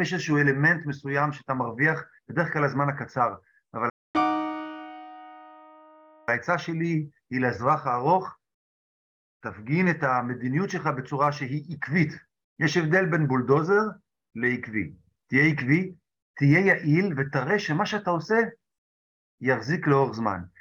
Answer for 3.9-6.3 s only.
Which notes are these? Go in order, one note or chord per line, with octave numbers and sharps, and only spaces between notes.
D#4 F#5 D6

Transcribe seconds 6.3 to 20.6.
העצה שלי היא לטווח הארוך, תפגין את המדיניות שלך בצורה שהיא עקבית. יש הבדל בין בולדוזר לעקבי. תהיה עקבי, תהיה יעיל ותראה שמה שאתה עושה יחזיק לאורך זמן.